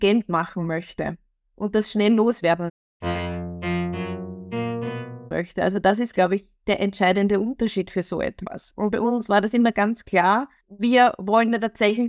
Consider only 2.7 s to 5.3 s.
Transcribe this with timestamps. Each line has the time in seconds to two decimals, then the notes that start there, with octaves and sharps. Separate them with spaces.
3.03 F2 F3
3.62 F2 F3
3.93 F#2 F#3
4.52 A#2 A#3
4.82 B2 B3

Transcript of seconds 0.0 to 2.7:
Geld machen möchte und das schnell loswerden